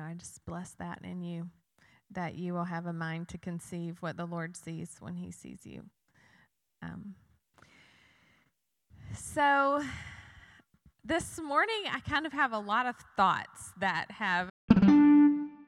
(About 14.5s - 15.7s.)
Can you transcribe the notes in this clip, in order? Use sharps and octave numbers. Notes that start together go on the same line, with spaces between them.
A3
F#3
G3
D4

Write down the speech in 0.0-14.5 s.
I just bless that in you, that you will have a mind to conceive what the Lord sees when He sees you. Um, so this morning, I kind of have a lot of thoughts that have